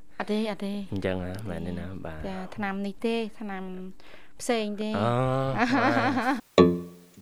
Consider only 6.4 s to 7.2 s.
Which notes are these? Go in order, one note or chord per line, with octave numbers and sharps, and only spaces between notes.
F2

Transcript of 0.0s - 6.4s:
អត់ទេអត់ទេអញ្ចឹងមែនទេណាបាទចាថ្នាំនេះទេថ្នាំផ្សេងទេអូ